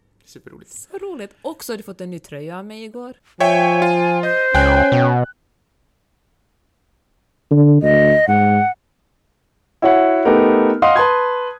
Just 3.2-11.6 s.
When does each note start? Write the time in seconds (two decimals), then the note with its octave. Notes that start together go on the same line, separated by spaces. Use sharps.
3.40 F3 C#5 E5 G5 G#5
3.82 F4
4.23 C5 D#5
4.55 C#2 C#4 G5 G#5 F#6
4.92 B2
7.51 D3
7.82 D2 D#5
8.28 G#2 F#5
9.82 E4 F#4 C#5 E5 F#5
10.25 A3 B3 D#4 G4 A#4
10.82 D#5 F5 F#5 C6 D#6
10.96 B4 A5 C6 G#6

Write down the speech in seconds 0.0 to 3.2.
Superroligt. Så roligt. Och så har du fått en ny tröja av mig igår.